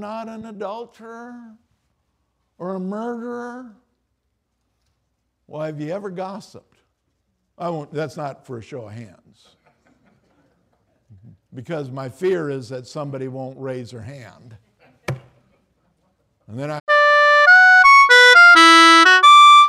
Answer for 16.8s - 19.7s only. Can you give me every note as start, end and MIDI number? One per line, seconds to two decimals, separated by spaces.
16.89 17.46 74
17.47 17.81 78
17.84 18.03 85
18.10 18.34 71
18.35 18.52 77
18.56 19.04 64
19.06 19.17 66
19.23 19.63 86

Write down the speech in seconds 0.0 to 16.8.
not an adulterer or a murderer. Well, have you ever gossiped? I won't, that's not for a show of hands. because my fear is that somebody won't raise their hand. And then I